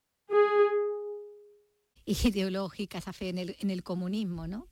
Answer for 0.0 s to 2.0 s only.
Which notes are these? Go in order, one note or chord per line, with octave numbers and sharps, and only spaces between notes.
G#4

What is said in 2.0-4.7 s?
ideológica, esa fe en el, comunismo, ¿no?